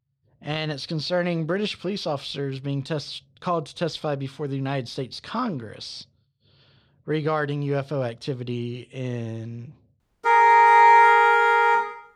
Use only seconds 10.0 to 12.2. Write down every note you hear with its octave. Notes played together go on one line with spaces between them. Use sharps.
G#4 A#4